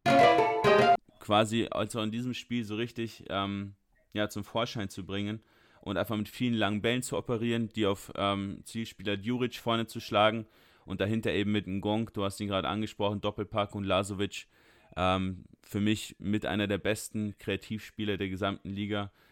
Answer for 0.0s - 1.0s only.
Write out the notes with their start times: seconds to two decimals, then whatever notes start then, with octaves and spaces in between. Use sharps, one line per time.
0.06 C#4 D4 F4
0.19 E4 B4 D5
0.38 A4
0.64 G#3 G4 D#5
0.79 C4 F5